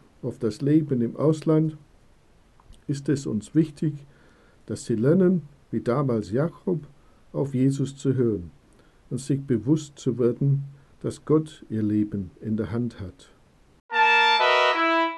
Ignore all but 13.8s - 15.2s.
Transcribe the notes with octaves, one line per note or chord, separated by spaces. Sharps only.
A#3 A#4 A5
F#4 A#4 B4 D#5 E5
E4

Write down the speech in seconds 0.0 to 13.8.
auf das Leben im Ausland ist es uns wichtig, dass sie lernen, wie damals Jakob, auf Jesus zu hören und sich bewusst zu werden, dass Gott ihr Leben in der Hand hat.